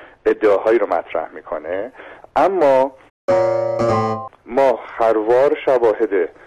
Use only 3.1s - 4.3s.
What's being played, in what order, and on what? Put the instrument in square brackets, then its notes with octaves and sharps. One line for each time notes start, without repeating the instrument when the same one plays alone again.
[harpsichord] A#2 [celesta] C#5 F#5 A#5
[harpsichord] A#2
[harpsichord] A2 [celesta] C5 E5 G5 C6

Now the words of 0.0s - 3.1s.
ادعاهایی رو مطرح می‌کنه اما